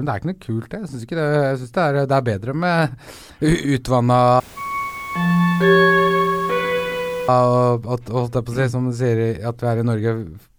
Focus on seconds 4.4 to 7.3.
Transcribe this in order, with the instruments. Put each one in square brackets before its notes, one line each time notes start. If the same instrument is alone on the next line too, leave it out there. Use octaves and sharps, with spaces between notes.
[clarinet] C#6
[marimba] F3 [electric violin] A5
[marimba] G4 A6 [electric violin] C#5
[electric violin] B4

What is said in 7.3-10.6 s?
og og, og si, som du sier, at vi er i Norge